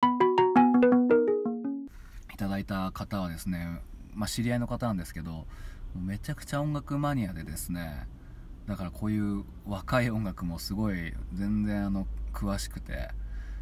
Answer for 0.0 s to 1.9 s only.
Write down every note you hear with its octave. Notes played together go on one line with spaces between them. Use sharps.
B3 B5
F#4 B5
F#4 A#5
B3 G#5
B3
B4
B3
D#4 A#4
G#4
A#3
C#4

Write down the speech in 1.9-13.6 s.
いただいた方はですねまあ、知り合いの方なんですけどめちゃくちゃ音楽マニアでですねだからこういう若い音楽もすごい全然あの詳しくて